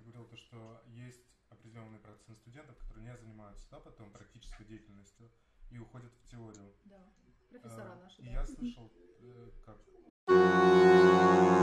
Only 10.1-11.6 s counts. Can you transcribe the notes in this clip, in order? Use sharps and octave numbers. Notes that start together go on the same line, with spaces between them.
F#2 F3 F#4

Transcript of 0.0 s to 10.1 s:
Ты говорил то, что есть определенный процент студентов, которые не занимаются да, потом практической деятельностью и уходят в теорию. Да профессора э, наши. Да. Я слышал, э, как